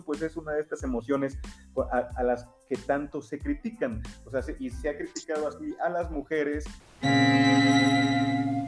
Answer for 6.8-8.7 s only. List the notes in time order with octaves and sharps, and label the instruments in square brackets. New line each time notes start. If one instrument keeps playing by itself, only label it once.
[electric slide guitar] A#2 C#3 C#4 [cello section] C4 [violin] G#4 B6 [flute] F5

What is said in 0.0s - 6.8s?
pues, es una de estas emociones a, las que tanto se critican. O sea, y se ha criticado así a las mujeres,